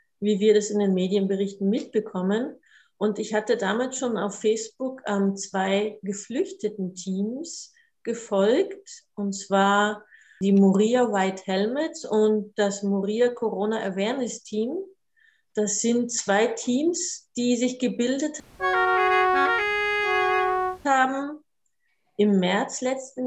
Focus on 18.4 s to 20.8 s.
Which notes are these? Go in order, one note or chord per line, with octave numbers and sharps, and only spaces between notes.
F#4 C#5
A#4
A#4
G#4
G#4
C#4
A#4
G#4
F#4